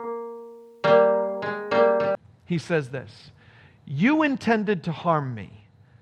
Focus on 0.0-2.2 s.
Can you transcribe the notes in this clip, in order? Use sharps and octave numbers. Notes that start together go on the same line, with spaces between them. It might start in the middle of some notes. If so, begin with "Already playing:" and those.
Already playing: A#3
G3 A#3
G#3
G3 A#3
G3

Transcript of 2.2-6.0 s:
He says this You intended to harm me,